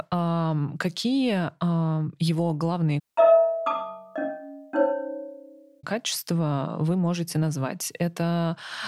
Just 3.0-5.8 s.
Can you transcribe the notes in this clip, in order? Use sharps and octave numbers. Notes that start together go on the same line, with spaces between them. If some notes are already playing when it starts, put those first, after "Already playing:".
A#4 D#5 E5 A#5
A5 D6 D#6
C#4 D#5
C#4 D#4 C5 C#5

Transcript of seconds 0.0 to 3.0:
а, какие а, его главные